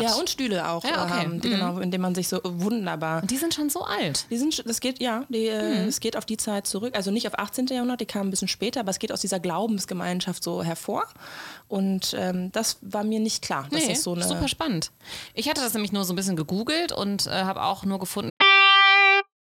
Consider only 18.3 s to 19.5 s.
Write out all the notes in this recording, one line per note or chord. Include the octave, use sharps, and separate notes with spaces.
G4